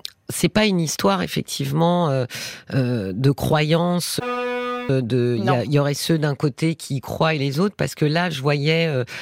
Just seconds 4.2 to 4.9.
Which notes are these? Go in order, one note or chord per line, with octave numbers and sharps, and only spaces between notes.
B3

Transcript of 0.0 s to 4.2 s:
c'est pas une histoire effectivement euh, euh, de croyance.